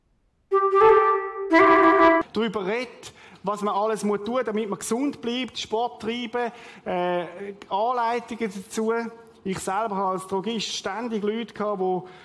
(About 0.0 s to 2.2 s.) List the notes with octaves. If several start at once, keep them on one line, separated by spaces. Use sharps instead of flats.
G4
G4
A4
G4
E4
G4
E4
G4
E4
G4
E4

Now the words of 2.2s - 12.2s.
darüber redet, was man alles muss tun, damit man gesund bleibt, Sport treiben, äh, Anleitungen dazu. Ich selber habe als Drogist ständig Leute gehabt, wo,